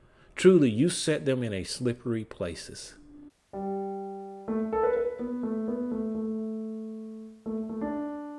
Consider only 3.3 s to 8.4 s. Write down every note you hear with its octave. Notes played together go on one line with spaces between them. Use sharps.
G3
A3
A4
B4
B4
B3
A3
B3
A3
A3
A3
A3
D4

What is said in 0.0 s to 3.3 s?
Truly, you set them in a slippery places.